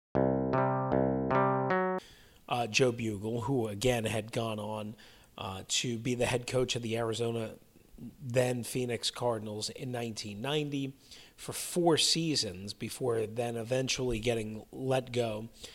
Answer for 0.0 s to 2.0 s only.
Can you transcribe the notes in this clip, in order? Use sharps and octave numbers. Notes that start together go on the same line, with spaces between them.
C2
C3 G3
C2
C3 G3
F#3